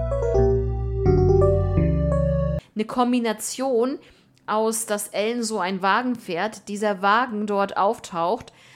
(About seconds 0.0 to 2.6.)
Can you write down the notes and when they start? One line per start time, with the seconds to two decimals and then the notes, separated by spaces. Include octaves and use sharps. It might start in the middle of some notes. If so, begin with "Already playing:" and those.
Already playing: A#1 A#2 B4 E5
0.11 C#5
0.22 A#4
0.34 B1 A#2 G4
1.05 G1 F#2 D3 F#4
1.18 F#4
1.29 G4
1.41 D5
1.77 C#2 C#3 E3
2.12 C#5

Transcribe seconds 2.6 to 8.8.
eine Kombination aus, dass Ellen so einen Wagen fährt, dieser Wagen dort auftaucht,